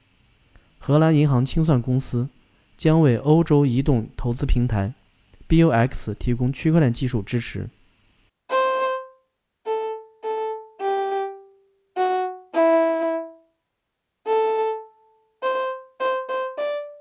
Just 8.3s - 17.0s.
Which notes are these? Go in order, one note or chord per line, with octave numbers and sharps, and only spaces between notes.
C5
A4
A4
G4
F#4
E4
A4
C5
C5
C5
D5